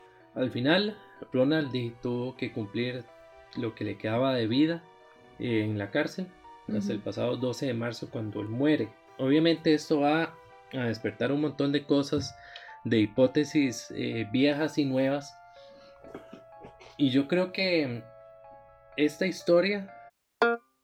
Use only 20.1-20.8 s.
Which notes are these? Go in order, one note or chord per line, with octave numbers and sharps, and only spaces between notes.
A#3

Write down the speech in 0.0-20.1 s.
Al final, Ronald tuvo que cumplir lo que le quedaba de vida en la cárcel hasta el pasado 12 de marzo cuando él muere. Obviamente esto va a despertar un montón de cosas, de hipótesis eh, viejas y nuevas. Y yo creo que esta historia